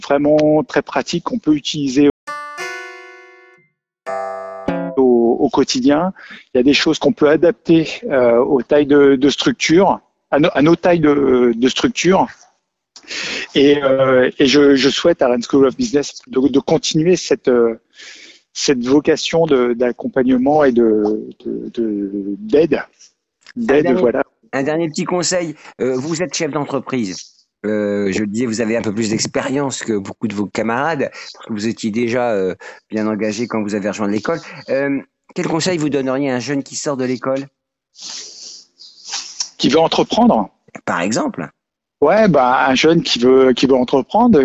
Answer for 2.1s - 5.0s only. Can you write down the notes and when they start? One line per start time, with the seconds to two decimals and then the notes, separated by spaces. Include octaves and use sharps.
2.28 D4
2.58 F4 F#4 B4 C7
4.07 G2 E5 G5
4.68 F3 C#4 C5 E5 B5